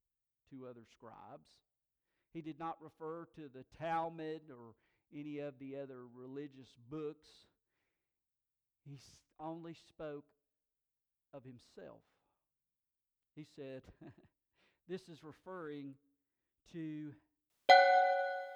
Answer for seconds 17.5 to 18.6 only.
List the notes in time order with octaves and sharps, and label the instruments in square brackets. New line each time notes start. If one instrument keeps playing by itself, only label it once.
[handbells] C#5 F#5 G5 F#6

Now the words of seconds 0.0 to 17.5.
to other scribes. He did not refer to the Talmud or any of the other religious books he only spoke of himself. He said, This is referring to